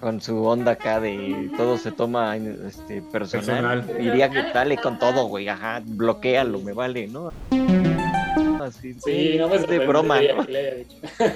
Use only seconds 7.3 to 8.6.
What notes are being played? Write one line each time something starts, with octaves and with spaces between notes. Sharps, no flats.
C4
F#3
E3
A5
G5
D#4